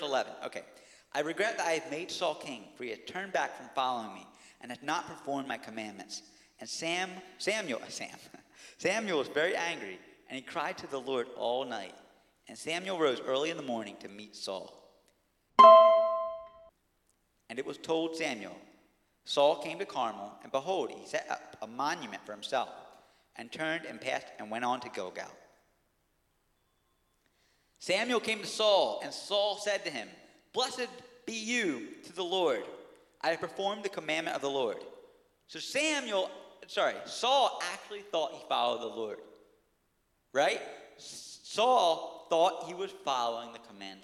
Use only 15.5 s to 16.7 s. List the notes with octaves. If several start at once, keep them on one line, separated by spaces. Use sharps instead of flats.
E5 C6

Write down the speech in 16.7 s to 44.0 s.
And it was told Samuel, Saul came to Carmel, and behold, he set up a monument for himself, and turned and passed and went on to Gilgal. Samuel came to Saul, and Saul said to him, Blessed be you to the Lord. I have performed the commandment of the Lord. So Samuel, sorry, Saul actually thought he followed the Lord. Right? Saul thought he was following the command